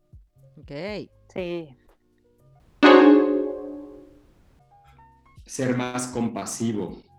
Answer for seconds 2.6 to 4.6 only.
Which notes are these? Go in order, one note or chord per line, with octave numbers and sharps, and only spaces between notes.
D4 D#4 F#4 G#4 C5 C#5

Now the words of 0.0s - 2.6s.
Ok. Sí.